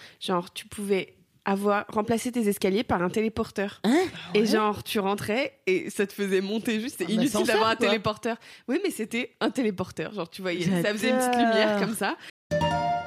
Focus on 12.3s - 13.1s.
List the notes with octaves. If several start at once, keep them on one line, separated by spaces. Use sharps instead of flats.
D5
A#5
F5